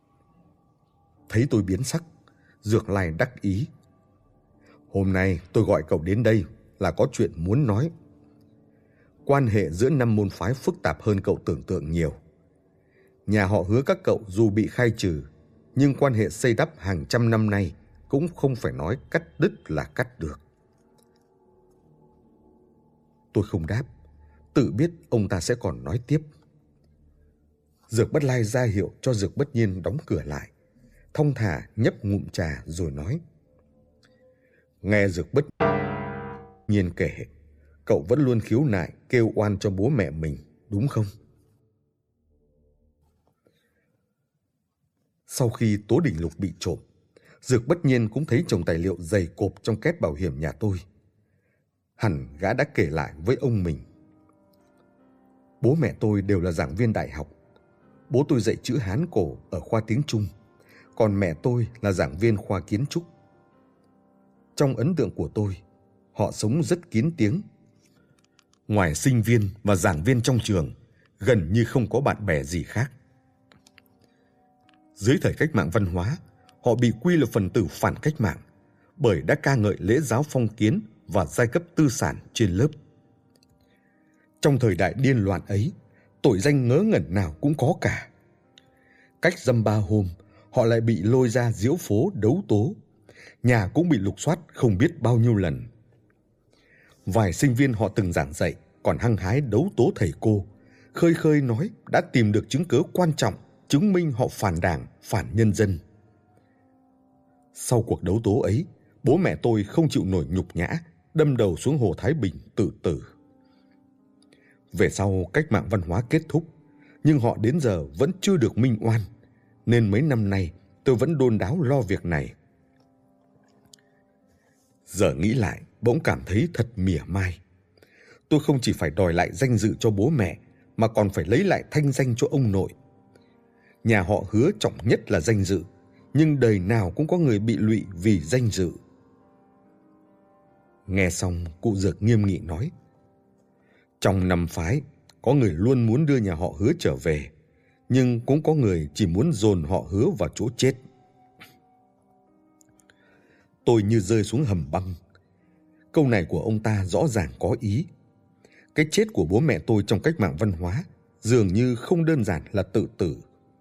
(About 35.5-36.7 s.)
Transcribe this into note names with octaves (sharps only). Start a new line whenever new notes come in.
C#2 G2 A#4 E5 D6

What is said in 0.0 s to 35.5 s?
Thấy tôi biến sắc, Dược Lai đắc ý. Hôm nay tôi gọi cậu đến đây là có chuyện muốn nói. Quan hệ giữa năm môn phái phức tạp hơn cậu tưởng tượng nhiều. Nhà họ hứa các cậu dù bị khai trừ, nhưng quan hệ xây đắp hàng trăm năm nay cũng không phải nói cắt đứt là cắt được. Tôi không đáp, tự biết ông ta sẽ còn nói tiếp. Dược bất lai ra hiệu cho dược bất nhiên đóng cửa lại, thong thả nhấp ngụm trà rồi nói. Nghe Dược bất